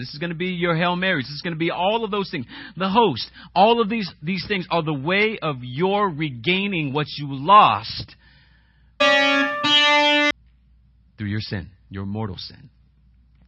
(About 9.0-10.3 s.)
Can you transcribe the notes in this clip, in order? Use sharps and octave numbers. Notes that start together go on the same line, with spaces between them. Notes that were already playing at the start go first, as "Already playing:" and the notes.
Already playing: C#4 D5
D4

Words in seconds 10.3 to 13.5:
through your sin, your mortal sin.